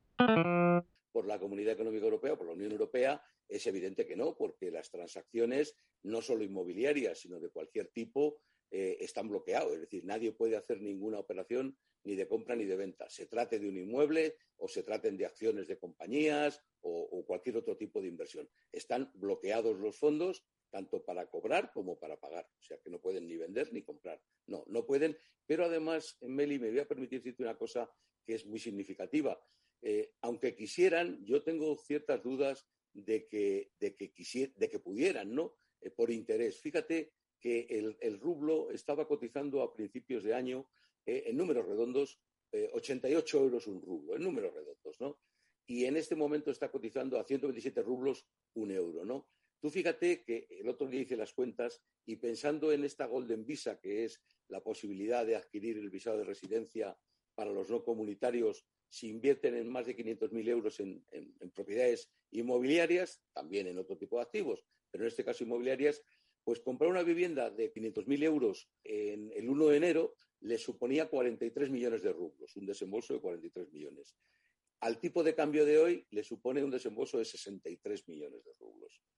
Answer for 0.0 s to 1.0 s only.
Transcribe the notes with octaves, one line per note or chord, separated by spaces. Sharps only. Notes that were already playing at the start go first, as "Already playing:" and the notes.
B3
A3
E3
F3